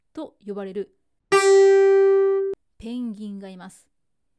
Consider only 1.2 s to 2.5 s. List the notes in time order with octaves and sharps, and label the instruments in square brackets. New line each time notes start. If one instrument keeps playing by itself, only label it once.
[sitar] G4